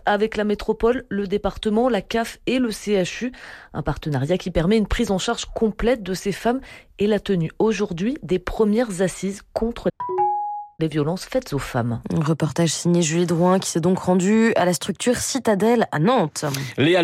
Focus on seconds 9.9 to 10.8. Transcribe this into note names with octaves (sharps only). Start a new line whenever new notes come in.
B5
F#4
G#5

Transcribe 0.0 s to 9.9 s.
avec la métropole, le département, la CAF et le CHU. Un partenariat qui permet une prise en charge complète de ces femmes et la tenue aujourd'hui des premières assises contre